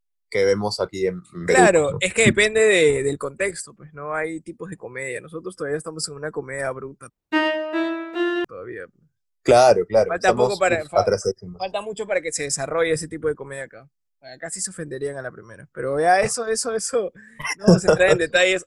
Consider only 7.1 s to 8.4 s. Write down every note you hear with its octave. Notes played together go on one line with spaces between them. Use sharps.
D#4
E4
F4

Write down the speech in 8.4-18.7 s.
todavía. Pues. Claro, claro. Falta, poco para, falta mucho para que se desarrolle ese tipo de comedia acá. Casi se ofenderían a la primera. Pero ya eso, eso, eso. No se trae en detalles.